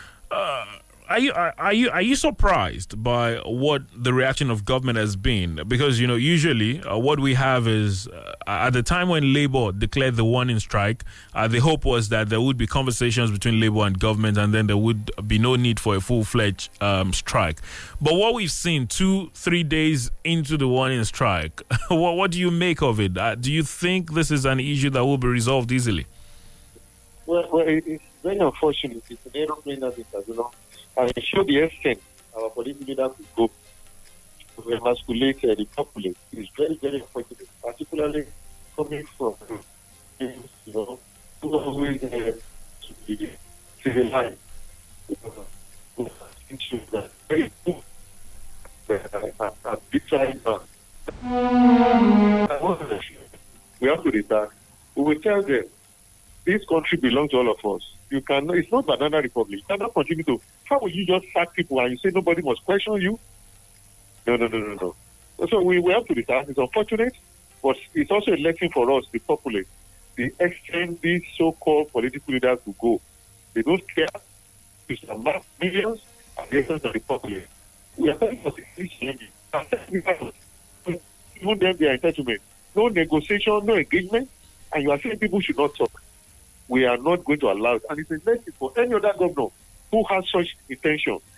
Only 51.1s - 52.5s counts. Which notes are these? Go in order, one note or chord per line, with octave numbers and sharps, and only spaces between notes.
B3
A#3
G#3